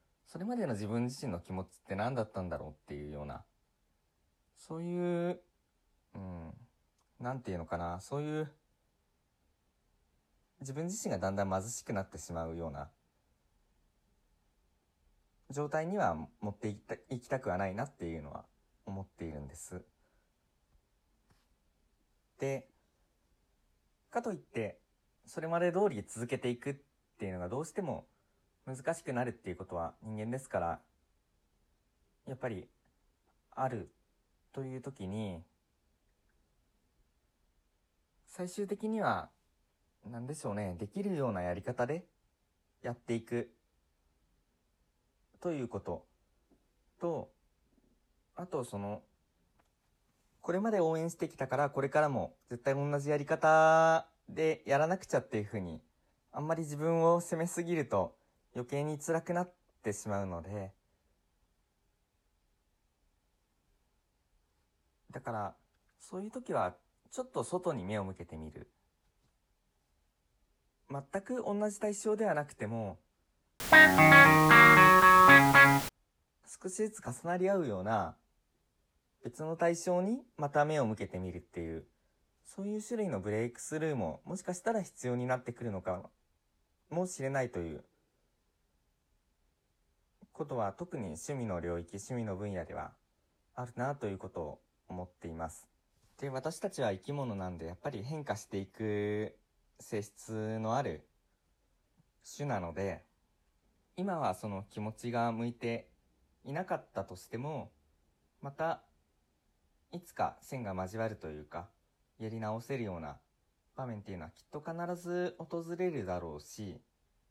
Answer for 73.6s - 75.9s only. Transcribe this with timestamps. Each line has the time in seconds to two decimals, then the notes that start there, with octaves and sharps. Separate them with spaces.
73.72 F#2 D#4
73.98 D#3
74.12 C#4
74.25 D#3
74.50 F#3 A#3
74.77 F#3
75.02 F#3
75.28 C#3 C#4
75.54 C#3 C#4